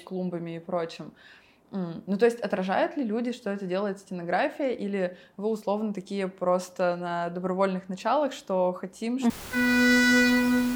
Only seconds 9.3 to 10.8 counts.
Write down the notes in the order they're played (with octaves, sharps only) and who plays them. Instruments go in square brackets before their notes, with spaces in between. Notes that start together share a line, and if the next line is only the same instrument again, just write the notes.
[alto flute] B3 [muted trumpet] B4